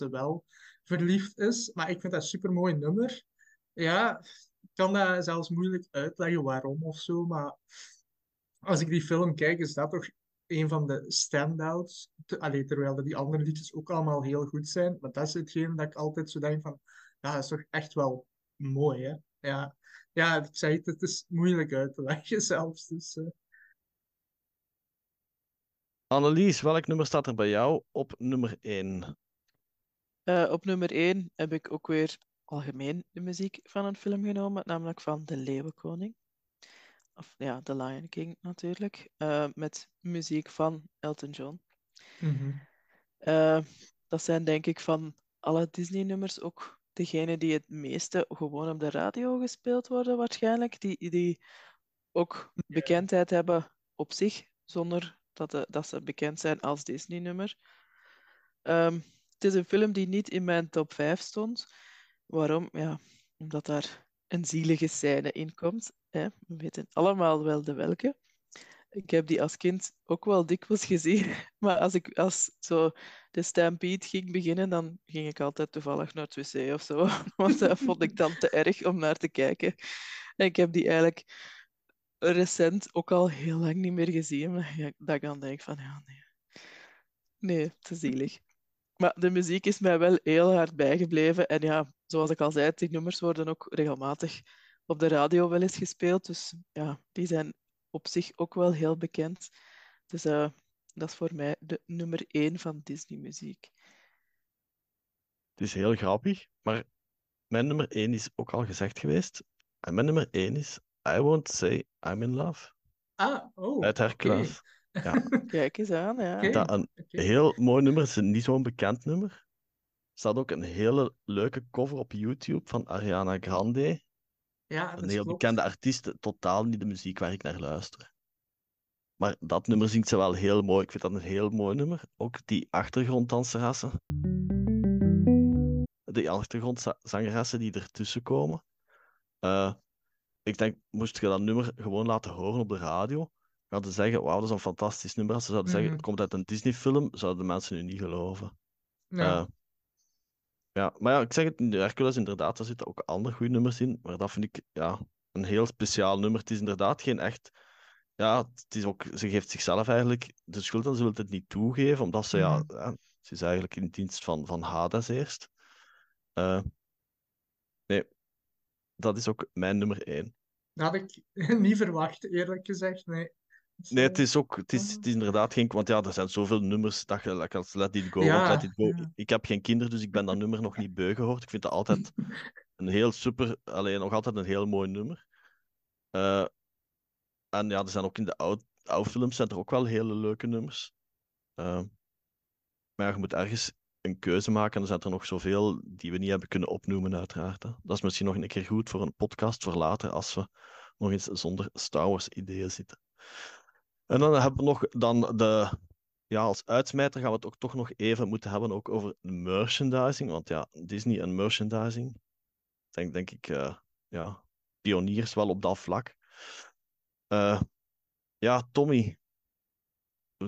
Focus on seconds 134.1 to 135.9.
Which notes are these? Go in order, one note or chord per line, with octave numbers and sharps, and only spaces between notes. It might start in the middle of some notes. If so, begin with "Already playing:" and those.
Already playing: E2 D3
F#3
C#2 B2 G3
A3
G3
F#2 E3 G3
B3
D2 D3